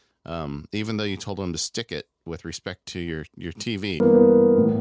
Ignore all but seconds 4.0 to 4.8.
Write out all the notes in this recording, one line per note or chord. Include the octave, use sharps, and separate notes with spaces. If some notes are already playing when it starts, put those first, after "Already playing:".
Already playing: G2 E3 A#3 B3
B3
A2 E3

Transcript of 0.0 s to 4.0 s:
Um, even though you told them to stick it with respect to your your TV,